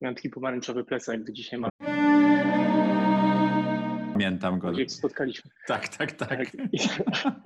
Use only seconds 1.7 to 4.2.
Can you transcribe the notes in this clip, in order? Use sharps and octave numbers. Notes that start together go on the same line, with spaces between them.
C3 G3 A#3 D4
D#4